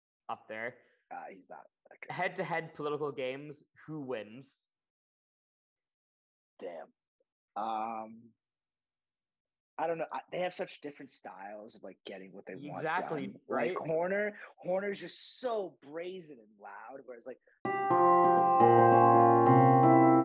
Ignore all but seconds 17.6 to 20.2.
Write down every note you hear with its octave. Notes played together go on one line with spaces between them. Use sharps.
G4
F3
G4
C5
A#2
C5
C#4
F4
C3
E4